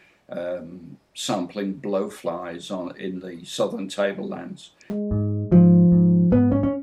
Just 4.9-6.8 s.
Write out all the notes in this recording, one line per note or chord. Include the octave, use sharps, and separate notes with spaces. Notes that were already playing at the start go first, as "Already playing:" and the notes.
Already playing: G#3
G#2
G#2 F3
G#2
G#2 B3
C#4
C#4